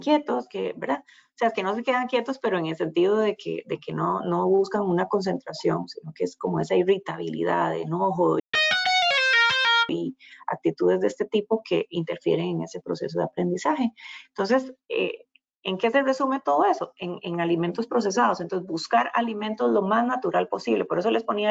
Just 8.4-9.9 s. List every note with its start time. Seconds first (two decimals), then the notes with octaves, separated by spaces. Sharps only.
8.55 D#5
8.71 F#5
8.86 F#5
9.02 F5
9.11 C#5
9.18 C5
9.33 A#4
9.50 C5
9.65 A#4